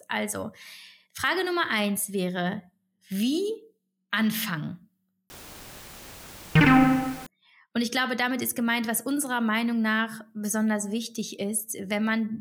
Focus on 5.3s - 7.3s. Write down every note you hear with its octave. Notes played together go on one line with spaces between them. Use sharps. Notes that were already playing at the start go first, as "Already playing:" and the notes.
D#3
D4
C4